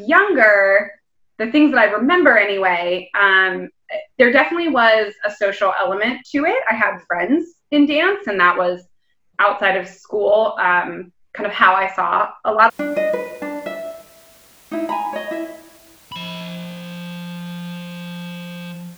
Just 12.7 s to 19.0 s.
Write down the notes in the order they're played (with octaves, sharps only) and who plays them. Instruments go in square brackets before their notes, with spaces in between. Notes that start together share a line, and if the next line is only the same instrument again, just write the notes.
[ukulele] D4
D#5
B4
D4
E5
D#4 E4
G#5 A#5 B5
C#5 D#5
E4 E5
[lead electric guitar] F3 B5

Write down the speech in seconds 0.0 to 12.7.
younger, the things that I remember anyway, um, there definitely was a social element to it. I had friends in dance, and that was outside of school. Um, kind of how I saw a lot